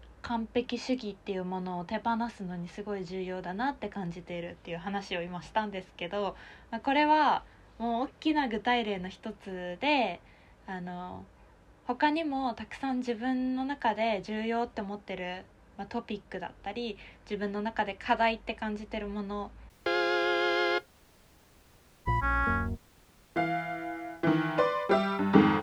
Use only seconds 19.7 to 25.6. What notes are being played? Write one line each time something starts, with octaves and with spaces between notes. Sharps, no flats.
F4 G#4 C5
A#1 A#2 B5
A#1 C#4
D1 F#2 A#3
E3 F5
D#3 E3
B4 D5 C6
G3 G4 E5
G2
F2 G#2 D#3 G#3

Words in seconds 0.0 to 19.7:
完璧主義っていうものを手放すのにすごい重要だなって感じているっていう話を今したんですけどまあこれはもう大きな具体例の一つであの他にもたくさん自分の中で重要って思ってる、まあ、トピックだったり自分の中で課題って感じてるもの